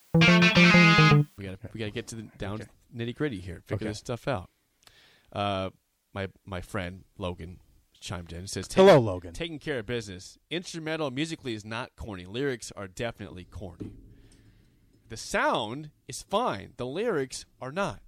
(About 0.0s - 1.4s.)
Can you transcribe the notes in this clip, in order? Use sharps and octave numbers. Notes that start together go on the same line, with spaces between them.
E3
A#3
F3 A3
A3
F3 G3
A3
F3 G#3
E3
D#3
D3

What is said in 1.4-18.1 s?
We got to we got to get to the down Okay. nitty gritty here. Figure Okay. this stuff out. Uh, my my friend Logan chimed in and says, Hello, Logan. Taking care of business. Instrumental musically is not corny. Lyrics are definitely corny. The sound is fine. The lyrics are not.